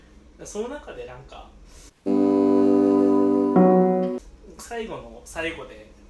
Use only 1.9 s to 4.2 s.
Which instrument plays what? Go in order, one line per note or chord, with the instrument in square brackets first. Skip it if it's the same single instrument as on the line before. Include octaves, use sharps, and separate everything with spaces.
[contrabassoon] G2 [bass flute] B3
[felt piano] F#3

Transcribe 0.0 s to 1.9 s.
でその中でなんか